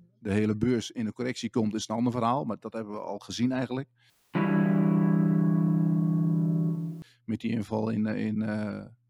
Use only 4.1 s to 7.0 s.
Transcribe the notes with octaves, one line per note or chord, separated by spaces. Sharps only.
D3 E3 F#3 G3 E4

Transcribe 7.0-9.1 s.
met die inval in, in, uh,